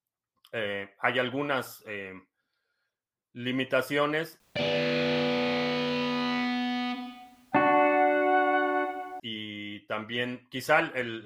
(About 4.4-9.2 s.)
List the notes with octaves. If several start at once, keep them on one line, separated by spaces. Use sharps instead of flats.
B3 D5
D4 F#4 F#5